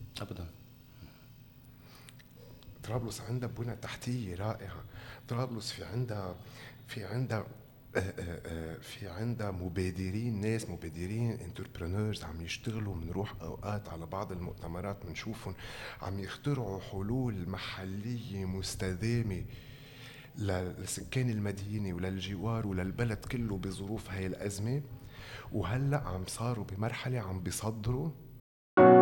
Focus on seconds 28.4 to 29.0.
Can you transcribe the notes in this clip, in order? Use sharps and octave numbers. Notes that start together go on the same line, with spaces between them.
B2 F#3 C#4 F#4